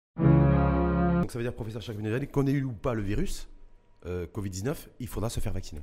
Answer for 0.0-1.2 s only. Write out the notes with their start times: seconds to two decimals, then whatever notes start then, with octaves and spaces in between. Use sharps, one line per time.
0.18 C#2 C#3 E3
0.48 F3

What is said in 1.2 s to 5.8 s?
Donc ça veut dire, professeur Chakvinelli, qu'on ait eu ou pas le virus, euh, Covid-19, il faudra se faire vacciner.